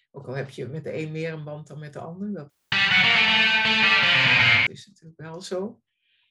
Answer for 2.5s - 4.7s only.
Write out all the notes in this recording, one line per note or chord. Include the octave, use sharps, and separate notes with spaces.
G3
F#3
A#3
A3
A3
A3
G3
F3
C3
B2
A#2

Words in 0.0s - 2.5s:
Ook al heb je met de een meer een band dan met de ander, dat